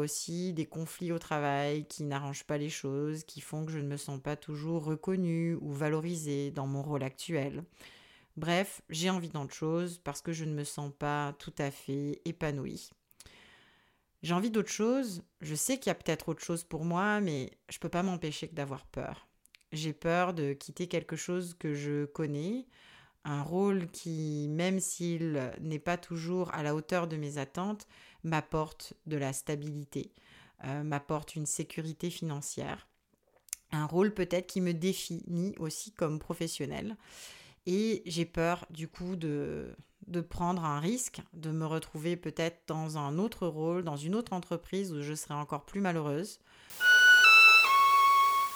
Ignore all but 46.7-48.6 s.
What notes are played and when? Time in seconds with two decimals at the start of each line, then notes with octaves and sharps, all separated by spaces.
46.82 F#6
47.24 E6
47.66 C#6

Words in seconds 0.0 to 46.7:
a aussi des conflits au travail qui n'arrangent pas les choses, qui font que je ne me sens pas toujours reconnue ou valorisée dans mon rôle actuel. Bref, j'ai envie d'autre chose parce que je ne me sens pas tout à fait épanouie. J'ai envie d'autre chose. Je sais qu'il y a peut-être autre chose pour moi, mais je ne peux pas m'empêcher d'avoir peur. J'ai peur de quitter quelque chose que je connais, un rôle qui, même s'il n'est pas toujours à la hauteur de mes attentes, m'apporte de la stabilité, euh, m'apporte une sécurité financière. Un rôle peut-être qui me définit aussi comme professionnel. Et j'ai peur du coup de, de prendre un risque, de me retrouver peut-être dans un autre rôle, dans une autre entreprise où je serais encore plus malheureuse,